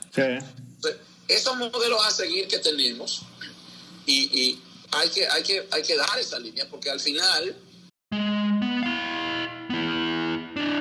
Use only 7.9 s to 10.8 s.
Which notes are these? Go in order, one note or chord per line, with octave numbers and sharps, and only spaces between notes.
G#3
B3
E4 F5
B3 E4
D4 E4